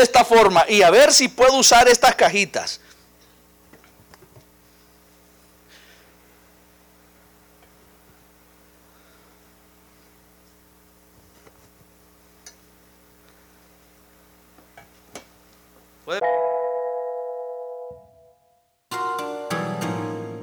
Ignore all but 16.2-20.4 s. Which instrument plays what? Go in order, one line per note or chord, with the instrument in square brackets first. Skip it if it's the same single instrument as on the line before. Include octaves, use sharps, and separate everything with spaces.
[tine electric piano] B4 E5 F5 G#5 B5 A#6
[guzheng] F4 F#4 A#4 F5
D4
B2 E3 F#3 G3 G#4 A4
A2 F3 A#3 C#4 D#4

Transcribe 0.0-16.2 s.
esta forma y a ver si puedo usar estas cajitas. Puede